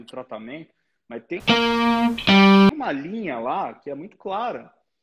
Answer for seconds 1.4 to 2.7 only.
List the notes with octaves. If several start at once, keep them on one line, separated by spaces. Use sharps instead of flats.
A#3
G3